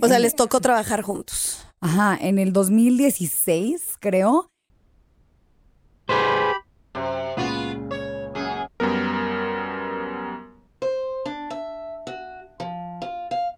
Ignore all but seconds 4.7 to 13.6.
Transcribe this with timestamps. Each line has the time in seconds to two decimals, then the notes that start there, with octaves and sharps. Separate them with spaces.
6.09 G4 G#4 B4 C5 B5
6.95 F#2 C3 G4 C5
7.37 C#2 A#2 C#3 B3 F4 F#4
7.91 C#5
8.35 F#2 G#4
8.80 F#2 G3 B3 A#4
10.82 C5
11.26 D4
11.50 E5
12.07 F#4
12.60 F3
13.02 F4
13.31 F5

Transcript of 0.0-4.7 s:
O sea, les tocó trabajar juntos. Ajá, en el 2016, creo,